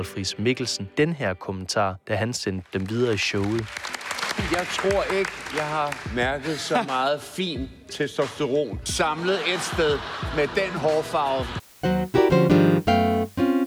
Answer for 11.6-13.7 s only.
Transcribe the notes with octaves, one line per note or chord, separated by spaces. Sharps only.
D#2 D#3 F#3 F#4 C5 F#5
E4 F#4 G4 A4 A#4 D5
D3 F3 G3 C#4 F#4 C5
G#2 D#3 F3 G3 G#3 D4
F#2 A3 B3 F5 G5
C4 C#4 F4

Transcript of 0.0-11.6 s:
Friis Mikkelsen den her kommentar, da han sendte dem videre i showet. Jeg tror ikke, jeg har mærket så meget fin testosteron samlet et sted med den hårfarve.